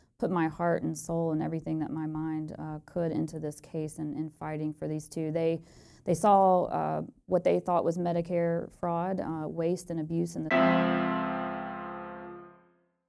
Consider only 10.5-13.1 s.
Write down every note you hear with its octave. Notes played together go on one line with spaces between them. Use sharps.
C#2 F3 C4 E5 B6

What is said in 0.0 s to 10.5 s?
put my heart and soul and everything that my mind uh, could into this case and, and fighting for these two. They they saw uh, what they thought was Medicare fraud, uh, waste, and abuse in the